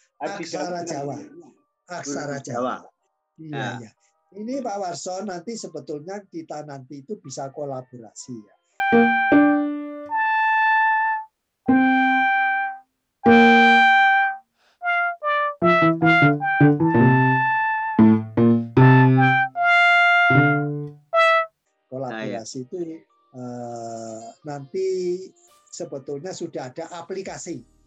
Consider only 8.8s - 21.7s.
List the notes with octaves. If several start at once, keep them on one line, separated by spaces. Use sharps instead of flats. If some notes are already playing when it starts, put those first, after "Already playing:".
Already playing: G5
A#3
D4
A5
C4 G5
A#3 G5
F5
D5
F3 E5
E3
E3 F5
D3
G5
D3
E3 A5
A#2
C3
A2
A#2
C3 A5
G5
F5
C3
D3
E5